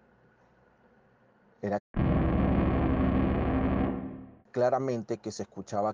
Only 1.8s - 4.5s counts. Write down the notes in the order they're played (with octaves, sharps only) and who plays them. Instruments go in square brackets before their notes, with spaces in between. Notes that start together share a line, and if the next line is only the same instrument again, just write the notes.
[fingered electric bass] D#1 C2 F2